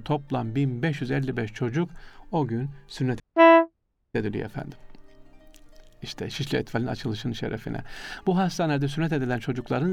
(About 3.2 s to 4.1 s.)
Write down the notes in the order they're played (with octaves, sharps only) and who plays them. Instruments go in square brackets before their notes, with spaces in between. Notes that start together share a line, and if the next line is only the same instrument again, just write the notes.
[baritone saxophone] E4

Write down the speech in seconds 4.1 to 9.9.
ediliyor efendim. İşte Şişli Etfel'in açılışının şerefine. Bu hastanede sünnet edilen çocukların